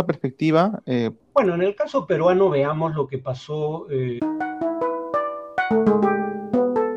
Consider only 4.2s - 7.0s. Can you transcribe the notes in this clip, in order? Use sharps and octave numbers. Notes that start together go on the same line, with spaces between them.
D#4
F#5
E4
B4
D5
F#5
A3
G#3
G4
B3
A4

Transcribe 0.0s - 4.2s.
perspectiva? Bueno, en el caso peruano veamos lo que pasó